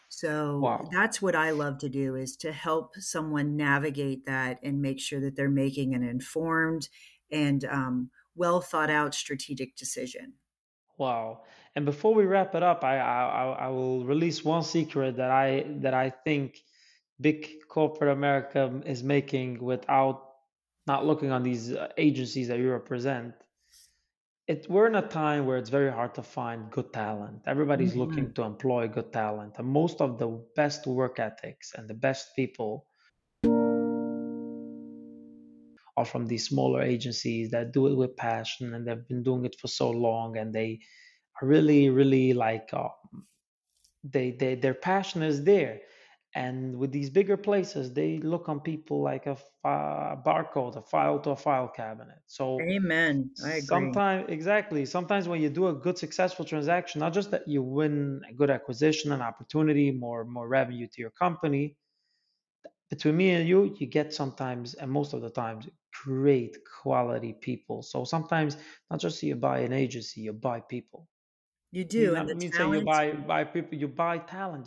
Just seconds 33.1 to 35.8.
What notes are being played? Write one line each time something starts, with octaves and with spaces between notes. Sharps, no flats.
A#3 D4 A#4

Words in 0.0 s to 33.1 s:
So wow. that's what I love to do is to help someone navigate that and make sure that they're making an informed and um, well thought out strategic decision. Wow! And before we wrap it up, I, I I will release one secret that I that I think big corporate America is making without not looking on these uh, agencies that you represent. It, we're in a time where it's very hard to find good talent. Everybody's mm-hmm. looking to employ good talent, and most of the best work ethics and the best people